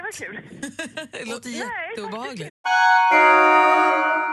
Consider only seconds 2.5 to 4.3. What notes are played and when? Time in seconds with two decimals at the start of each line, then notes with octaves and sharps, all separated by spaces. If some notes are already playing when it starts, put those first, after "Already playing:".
2.65 F#5 G#5 A#5 C#6 F#6
3.11 D#4 F#4 C#5 F5 F6 C7 D7